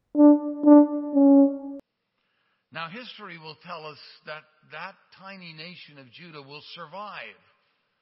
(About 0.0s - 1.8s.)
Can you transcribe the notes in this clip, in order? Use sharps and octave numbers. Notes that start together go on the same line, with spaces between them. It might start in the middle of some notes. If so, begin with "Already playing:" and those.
D4
D4
C#4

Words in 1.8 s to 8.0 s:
Now history will tell us that that tiny nation of Judah will survive